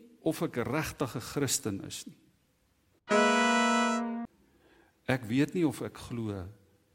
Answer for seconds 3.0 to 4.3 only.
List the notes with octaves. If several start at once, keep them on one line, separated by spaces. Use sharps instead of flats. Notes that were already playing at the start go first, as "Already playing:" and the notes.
G#3 A#3 B4 E5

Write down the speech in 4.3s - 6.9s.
Ek weet nie of ek glo